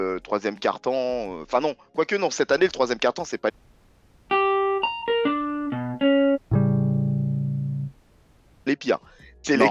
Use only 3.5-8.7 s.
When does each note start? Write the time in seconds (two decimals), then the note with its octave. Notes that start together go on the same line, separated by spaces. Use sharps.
4.31 G4
4.83 A#5
5.08 A#4
5.25 D4
5.72 B2
6.01 C#4
6.51 A2 C#3 G3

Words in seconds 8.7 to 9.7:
les pires, c'est les Non.